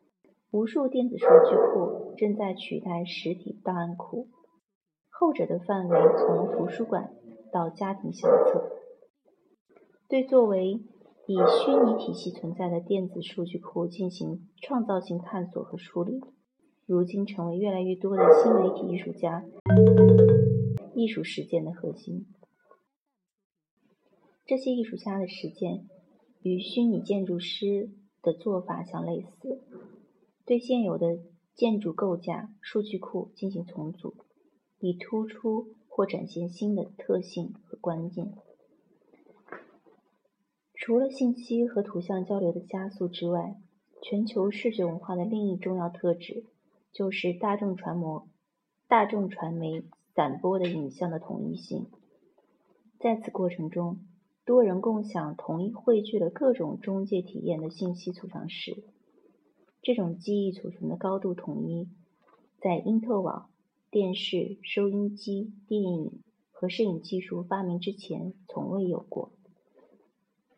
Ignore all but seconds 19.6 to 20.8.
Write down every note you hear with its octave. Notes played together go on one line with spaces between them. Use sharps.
A2 F#3
A4
A#4
A2 F#3 A4
A#4
A4 B4
C3 A#4